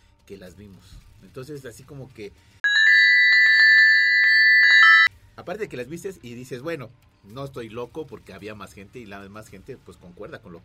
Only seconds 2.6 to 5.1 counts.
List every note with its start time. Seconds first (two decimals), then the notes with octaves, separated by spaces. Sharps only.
2.64 G#6
2.76 A6
2.87 B6
3.33 A6
3.46 B6
3.60 A6
3.78 A6
4.24 B6
4.63 G#6
4.71 A6
4.83 E6